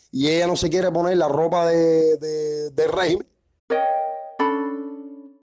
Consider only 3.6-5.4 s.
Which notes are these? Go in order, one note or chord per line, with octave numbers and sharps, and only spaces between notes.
A#4 C#5 D#5 G5
C#4 D4 A4 B5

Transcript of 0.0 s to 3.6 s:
y ella no se quiere poner la ropa de, de, de régimen,